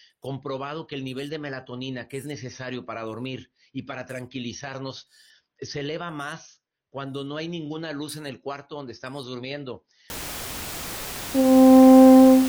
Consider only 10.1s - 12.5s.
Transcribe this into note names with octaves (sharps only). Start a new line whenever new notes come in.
C4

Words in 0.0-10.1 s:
comprobado que el nivel de melatonina que es necesario para dormir y para tranquilizarnos se eleva más cuando no hay ninguna luz en el cuarto donde estamos durmiendo,